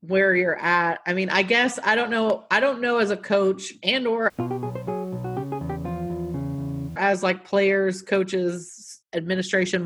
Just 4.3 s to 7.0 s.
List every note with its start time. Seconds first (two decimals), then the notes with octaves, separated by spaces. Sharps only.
4.39 B2 F4
4.51 G4
4.63 B1 G#4
4.75 C5
4.87 F#3 G#4
5.12 B1
5.24 F#4
5.36 C#3 G4
5.52 G#4
5.61 E2
5.70 G4
5.85 F3 F4
6.10 E2
6.34 C#3
6.58 E2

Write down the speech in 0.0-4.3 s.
where you're at, I mean, I guess I don't know, I don't know as a coach and or